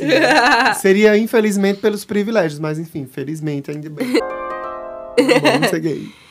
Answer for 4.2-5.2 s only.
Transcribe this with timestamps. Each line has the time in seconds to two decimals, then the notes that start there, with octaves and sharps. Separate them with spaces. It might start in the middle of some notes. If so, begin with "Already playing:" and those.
Already playing: G#3 B3 D4 F4 C5
4.30 D5
4.50 D#5
4.63 E5